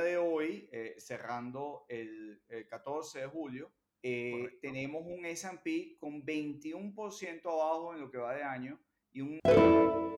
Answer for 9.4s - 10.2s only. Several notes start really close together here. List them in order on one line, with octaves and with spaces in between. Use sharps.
E5 B4 A4 D5 E4